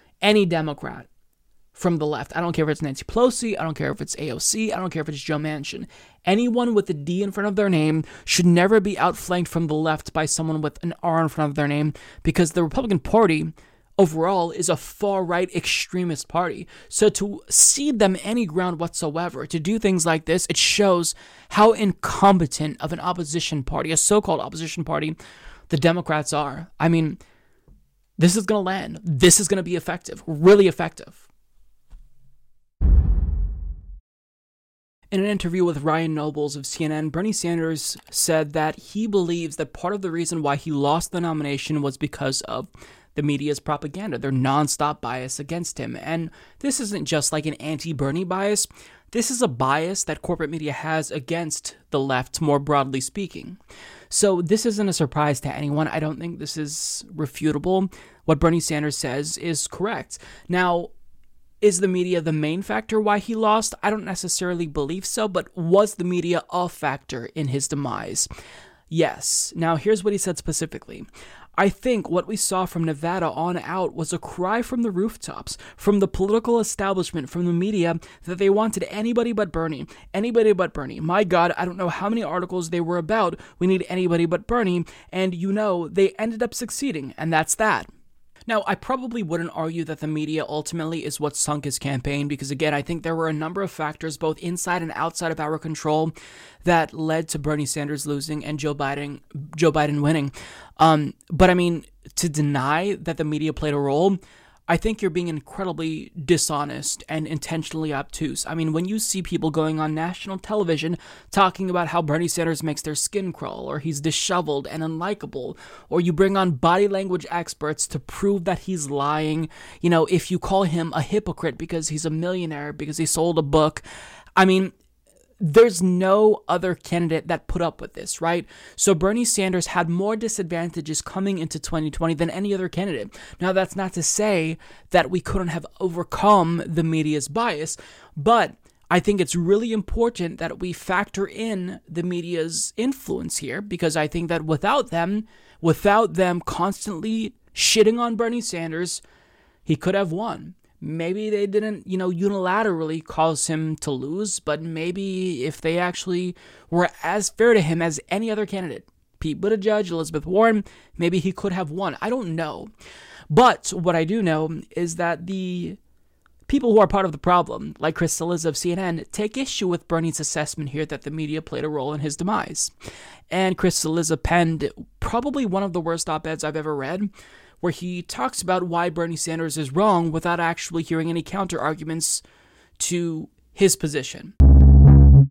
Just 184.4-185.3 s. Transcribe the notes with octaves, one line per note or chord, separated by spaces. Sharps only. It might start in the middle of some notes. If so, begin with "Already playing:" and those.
Already playing: C#2 C4
C#3
C#2